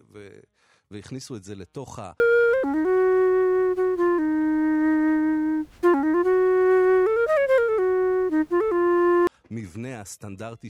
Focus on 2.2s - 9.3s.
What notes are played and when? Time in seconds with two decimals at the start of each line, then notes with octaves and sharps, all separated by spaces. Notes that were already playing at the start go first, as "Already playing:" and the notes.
Already playing: A#4
2.53 C5
2.64 C#4
2.74 D#4
2.85 F#4
3.76 F#4
3.97 F4
4.18 D#4
5.83 F4
5.94 C#4
6.03 D#4
6.14 F4
6.24 F#4
7.06 A4
7.16 A#4
7.28 D#5
7.37 C#5
7.48 C5
7.58 A#4
7.68 A4
7.78 F#4
8.31 D#4
8.51 F4
8.61 A4
8.71 F4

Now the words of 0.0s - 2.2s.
ו- והכניסו את זה לתוך